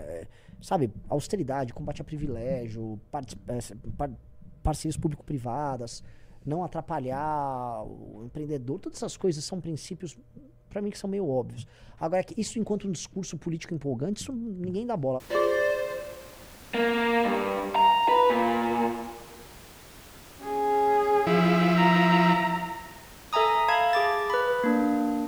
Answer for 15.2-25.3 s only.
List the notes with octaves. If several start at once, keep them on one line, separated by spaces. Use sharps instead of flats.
F4 G#4 C5 D5
A#3
G2
A#5
B4
A#2
C#4 G#4
F3 E4
A#5
A4 E5 G#5 A#5 D#6
F5 A5 B5 G#6
G#4 D6 A6
B4 B5
A#3 D4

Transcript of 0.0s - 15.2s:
É, Sabe, austeridade, combate a privilégio, parti- é, par- parcerias público-privadas, não atrapalhar o empreendedor, todas essas coisas são princípios para mim que são meio óbvios. Agora, que isso enquanto um discurso político empolgante, isso ninguém dá bola.